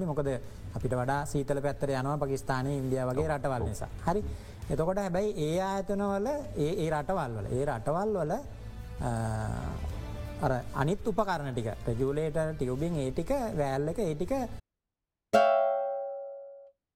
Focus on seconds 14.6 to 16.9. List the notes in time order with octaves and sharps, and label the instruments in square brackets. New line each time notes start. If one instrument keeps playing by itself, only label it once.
[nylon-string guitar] C#5 E5 F5 G5